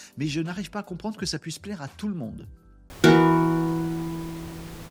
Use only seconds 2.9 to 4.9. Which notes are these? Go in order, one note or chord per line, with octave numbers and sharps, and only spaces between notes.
E3 B3 F#4 A#4